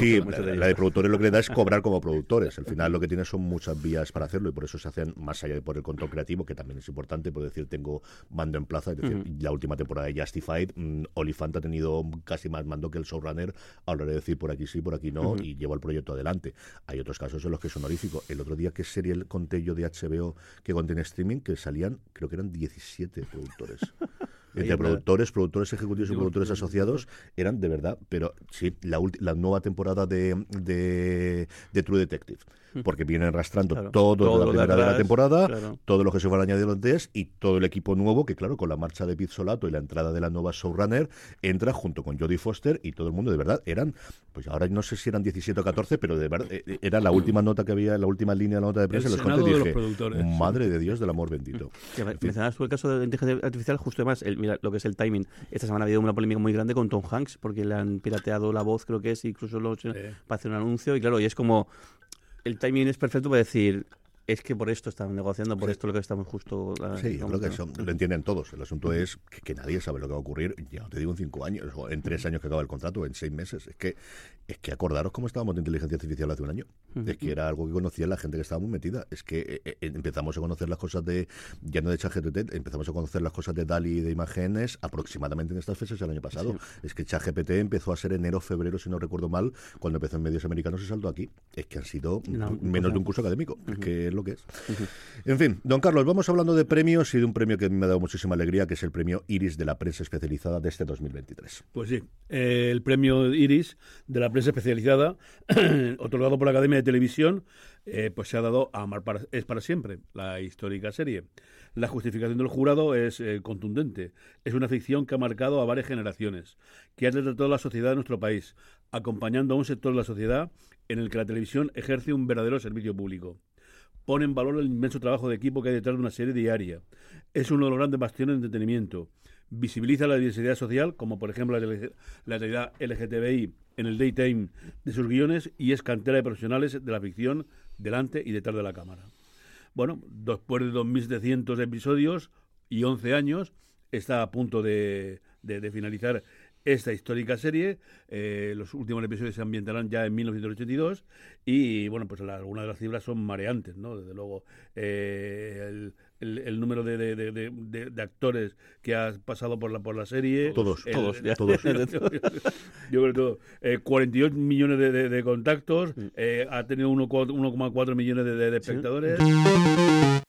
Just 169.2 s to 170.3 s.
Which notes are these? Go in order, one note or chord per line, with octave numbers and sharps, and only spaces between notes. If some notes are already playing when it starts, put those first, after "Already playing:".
Already playing: D#3
G3
F3
D#3
F3
D#3
C#3